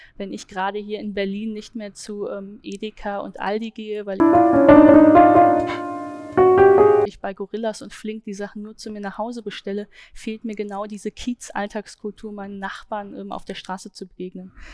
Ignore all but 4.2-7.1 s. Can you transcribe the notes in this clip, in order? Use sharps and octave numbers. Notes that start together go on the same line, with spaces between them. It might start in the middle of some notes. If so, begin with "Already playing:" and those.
Already playing: D4 E4
F4
C#4
D4
D#4
D4
D#4
F4
F4
F#4
G4
G#4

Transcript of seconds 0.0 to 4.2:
Wenn ich gerade hier in Berlin nicht mehr zu ähm, Edeka und Aldi gehe, weil